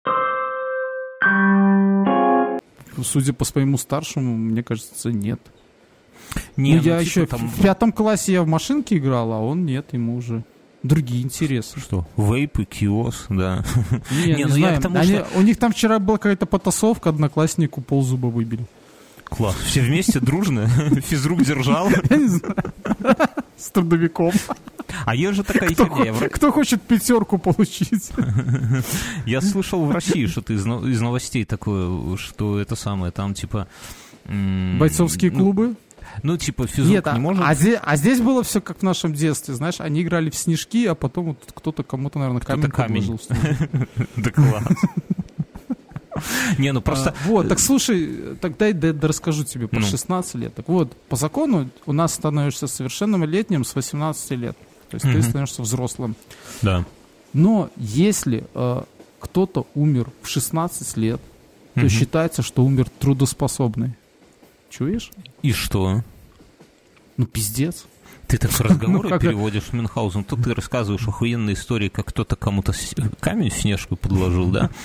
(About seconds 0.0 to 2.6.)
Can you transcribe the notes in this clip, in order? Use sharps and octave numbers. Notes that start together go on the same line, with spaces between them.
C5 D6 E6
G3 C#6 G6
C4 F4 G#4 C#5 C#6